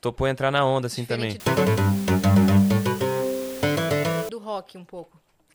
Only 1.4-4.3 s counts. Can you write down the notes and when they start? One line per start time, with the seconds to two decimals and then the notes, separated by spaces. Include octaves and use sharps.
1.46 C3 E3
1.57 D3 F#3
1.67 A2
1.78 G2
2.08 F#2
2.24 G2
2.36 F#2
2.48 G2
2.70 A2
2.86 B2
3.01 C3
3.63 D3
3.77 E3
3.91 D3
4.05 E3